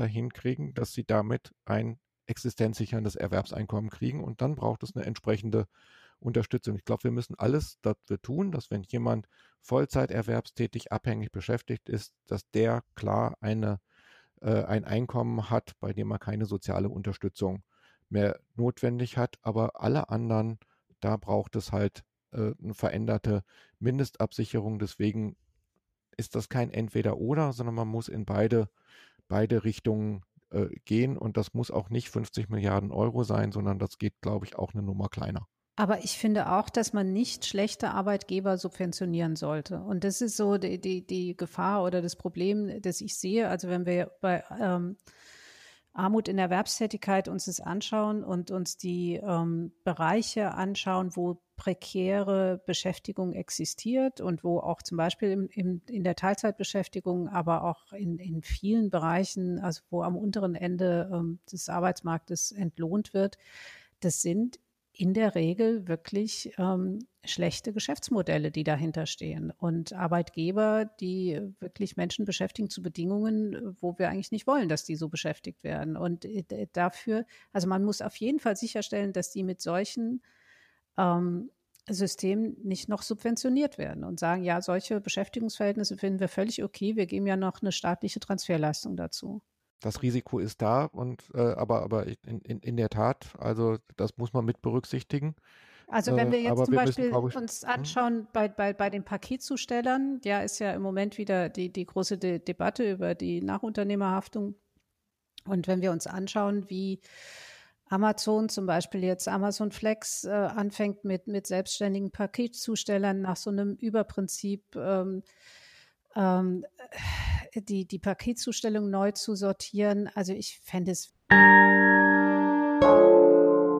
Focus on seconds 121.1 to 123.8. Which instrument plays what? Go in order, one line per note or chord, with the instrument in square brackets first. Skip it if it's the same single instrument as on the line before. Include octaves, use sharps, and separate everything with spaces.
[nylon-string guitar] G3 [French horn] D4 [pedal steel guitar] A#4 G#5 A#5
[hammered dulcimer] D3 F3 G#3 [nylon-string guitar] C#5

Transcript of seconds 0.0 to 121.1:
dahin kriegen, dass sie damit ein existenzsicherndes Erwerbseinkommen kriegen und dann braucht es eine entsprechende Unterstützung. Ich glaube, wir müssen alles dafür tun, dass wenn jemand Vollzeit erwerbstätig abhängig beschäftigt ist, dass der klar eine, äh, ein Einkommen hat, bei dem er keine soziale Unterstützung mehr notwendig hat. Aber alle anderen, da braucht es halt äh, eine veränderte Mindestabsicherung. Deswegen ist das kein Entweder-Oder, sondern man muss in beide, beide Richtungen äh, gehen und das muss auch nicht 50 Milliarden Euro sein, sondern das geht, glaube ich, auch eine Nummer kleiner. Aber ich finde auch, dass man nicht schlechte Arbeitgeber subventionieren sollte. Und das ist so die, die, die Gefahr oder das Problem, das ich sehe. Also wenn wir bei ähm, Armut in Erwerbstätigkeit uns das anschauen und uns die ähm, Bereiche anschauen, wo prekäre Beschäftigung existiert und wo auch zum Beispiel im, im, in der Teilzeitbeschäftigung, aber auch in, in vielen Bereichen, also wo am unteren Ende ähm, des Arbeitsmarktes entlohnt wird, das sind in der Regel wirklich ähm, schlechte Geschäftsmodelle, die dahinter stehen und Arbeitgeber, die wirklich Menschen beschäftigen zu Bedingungen, wo wir eigentlich nicht wollen, dass die so beschäftigt werden. Und äh, dafür, also man muss auf jeden Fall sicherstellen, dass die mit solchen ähm, System nicht noch subventioniert werden und sagen, ja, solche Beschäftigungsverhältnisse finden wir völlig okay, wir geben ja noch eine staatliche Transferleistung dazu. Das Risiko ist da und äh, aber aber in, in, in der Tat, also das muss man mit berücksichtigen. Also wenn wir jetzt äh, zum wir Beispiel müssen, uns hm? anschauen bei, bei, bei den Paketzustellern, ja, ist ja im Moment wieder die, die große De Debatte über die Nachunternehmerhaftung. Und wenn wir uns anschauen, wie Amazon zum Beispiel jetzt Amazon Flex äh, anfängt mit, mit selbstständigen Paketzustellern nach so einem Überprinzip ähm, ähm, die, die Paketzustellung neu zu sortieren. Also ich fände es